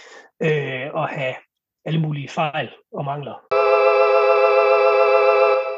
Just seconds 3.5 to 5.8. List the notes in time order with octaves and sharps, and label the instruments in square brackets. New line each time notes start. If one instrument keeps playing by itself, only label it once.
[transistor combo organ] G#4 B4 C5 E5 D6 E6